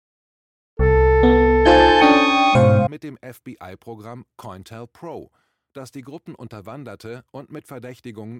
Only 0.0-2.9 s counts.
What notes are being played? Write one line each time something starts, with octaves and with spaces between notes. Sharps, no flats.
C2 A4
B3
D#4 F4 C5 G#5 A5 G6
C#4 D4 G5 C#6 D#6
G#2 B2 C5 F5